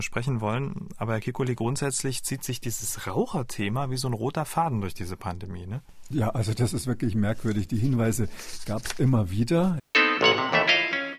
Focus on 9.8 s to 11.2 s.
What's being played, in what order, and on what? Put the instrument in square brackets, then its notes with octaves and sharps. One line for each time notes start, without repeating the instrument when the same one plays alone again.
[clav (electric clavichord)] B3 C4 D#4 A4
A1 A#2 C#5 F#5
C3
D#2 E3 A3 E5
E4 F4 D#5 F5
C#4